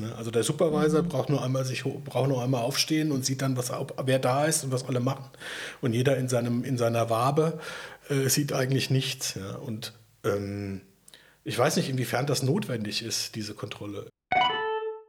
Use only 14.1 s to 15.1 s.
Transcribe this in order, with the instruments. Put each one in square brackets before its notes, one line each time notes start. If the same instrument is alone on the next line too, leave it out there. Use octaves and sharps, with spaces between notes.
[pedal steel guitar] F#5
B5
A4